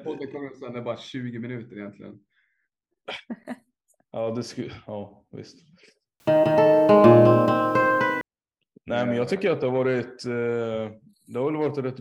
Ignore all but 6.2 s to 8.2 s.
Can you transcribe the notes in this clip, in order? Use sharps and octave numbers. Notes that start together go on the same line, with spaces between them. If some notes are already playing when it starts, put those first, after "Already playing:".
D#3
D#3
A4
G#3
A#2
C4
C4
C5
B4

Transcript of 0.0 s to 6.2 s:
Podden kommer sen, det är bara 20 minuter egentligen. Ja, det skulle, ja visst.